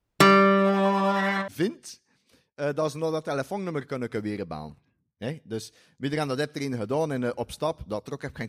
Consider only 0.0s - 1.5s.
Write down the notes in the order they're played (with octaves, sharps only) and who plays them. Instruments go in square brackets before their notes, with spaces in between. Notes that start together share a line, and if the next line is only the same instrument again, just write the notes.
[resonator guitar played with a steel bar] G3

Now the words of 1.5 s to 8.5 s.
vindt, eh, dat ze nog dat telefoonnummer kunnen weer bellen. Hè? Dus wie er aan dat heb erin gedaan en op stap, dat trok heb geen